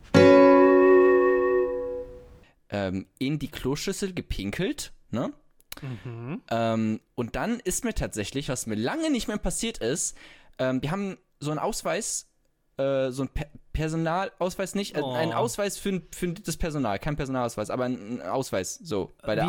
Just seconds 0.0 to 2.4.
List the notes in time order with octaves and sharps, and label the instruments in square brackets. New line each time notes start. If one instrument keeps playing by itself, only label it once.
[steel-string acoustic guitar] C#4 B4 [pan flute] F#4